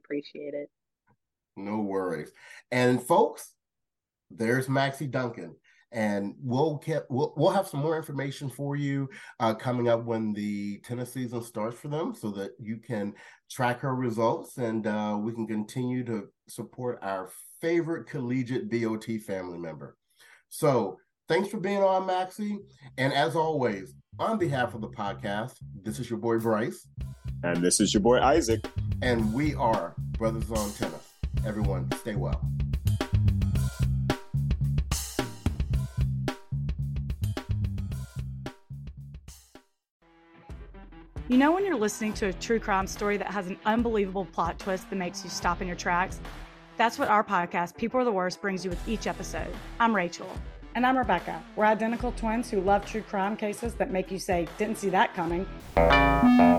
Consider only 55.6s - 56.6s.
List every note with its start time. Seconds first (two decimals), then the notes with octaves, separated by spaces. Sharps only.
55.77 A1 E2
55.90 C#3 D5
56.23 B3
56.39 F2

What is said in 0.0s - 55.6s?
appreciate it. No worries. And folks, there's Maxi Duncan. And we'll get we'll, we'll have some more information for you uh, coming up when the tennis season starts for them, so that you can track her results and uh, we can continue to support our favorite collegiate BOT family member. So thanks for being on, Maxi. And as always, on behalf of the podcast, this is your boy Bryce. And this is your boy Isaac. And we are Bruthas on Tennis. Everyone, stay well. You know, when you're listening to a true crime story that has an unbelievable plot twist that makes you stop in your tracks? That's what our podcast, People Are the Worst, brings you with each episode. I'm Rachel. And I'm Rebecca. We're identical twins who love true crime cases that make you say, didn't see that coming,